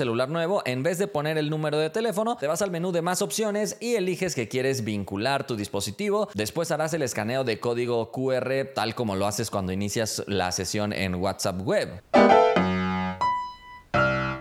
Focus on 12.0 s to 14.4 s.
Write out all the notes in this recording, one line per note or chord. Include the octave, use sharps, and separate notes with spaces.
G#3 A#3 B3 G4 D5 E5
A4 B4 E5 F5 G5
F#2
B5
C2 E6 F6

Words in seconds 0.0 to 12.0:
celular nuevo. En vez de poner el número de teléfono, te vas al menú de más opciones y eliges que quieres vincular tu dispositivo. Después harás el escaneo de código QR tal como lo haces cuando inicias la sesión en WhatsApp web.